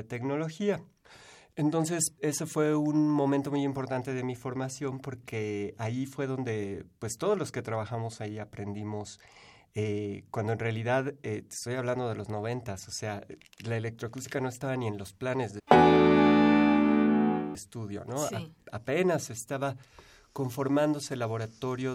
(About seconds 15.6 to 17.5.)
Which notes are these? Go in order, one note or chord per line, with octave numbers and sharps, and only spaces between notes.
E2 A3 B3 D4 F#4 G#5